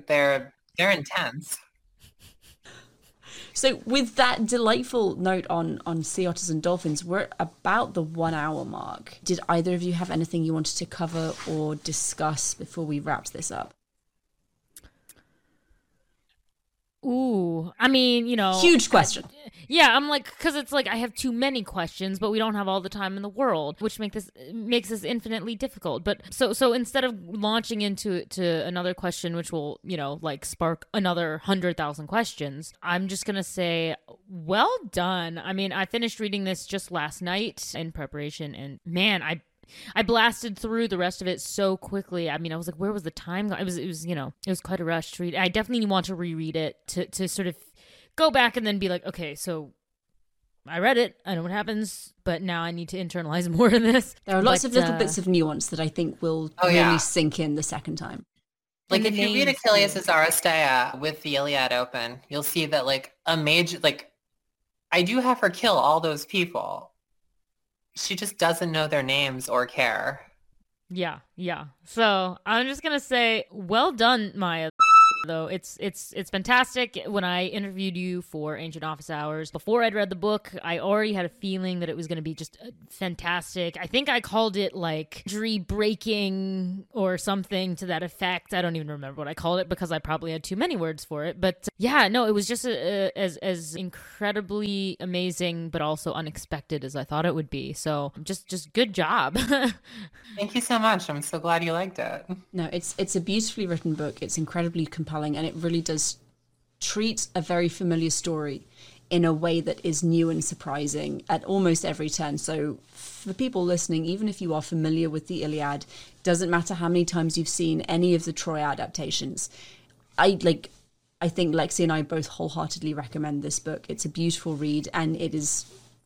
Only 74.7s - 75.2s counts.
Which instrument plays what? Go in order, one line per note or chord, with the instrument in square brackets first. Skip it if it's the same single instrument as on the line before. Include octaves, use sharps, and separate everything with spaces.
[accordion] E6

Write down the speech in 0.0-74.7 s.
They're they're intense. So with that delightful note on on sea otters and dolphins, we're about the one hour mark. Did either of you have anything you wanted to cover or discuss before we wrapped this up? Ooh, I mean, you know, huge question. I, yeah, I'm like, because it's like I have too many questions, but we don't have all the time in the world, which make this makes this infinitely difficult. But so so instead of launching into to another question, which will you know like spark another hundred thousand questions, I'm just gonna say, well done. I mean, I finished reading this just last night in preparation, and man, I I blasted through the rest of it so quickly. I mean, I was like, where was the time? It was, it was, you know, it was quite a rush to read. I definitely want to reread it to, to sort of go back and then be like, okay, so I read it. I know what happens, but now I need to internalize more of this. There are lots but, of little uh, bits of nuance that I think will oh, really yeah. sink in the second time. Like if you read Achilles' Aristeia with the Iliad open, you'll see that like a major like I do have her kill all those people, she just doesn't know their names or care. Yeah, yeah. So I'm just gonna say, well done, Maya.